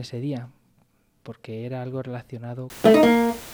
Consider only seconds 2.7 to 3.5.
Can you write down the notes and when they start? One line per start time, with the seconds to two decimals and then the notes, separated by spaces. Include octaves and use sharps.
2.85 A3
2.94 D#4
3.03 A#3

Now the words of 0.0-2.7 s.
ese día, porque era algo relacionado